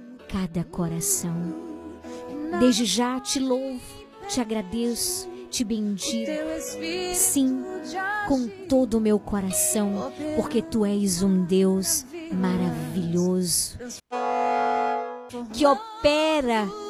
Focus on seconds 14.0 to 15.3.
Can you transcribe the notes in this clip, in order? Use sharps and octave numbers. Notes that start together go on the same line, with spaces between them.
B3 A4 B4 C#5 F5 G#5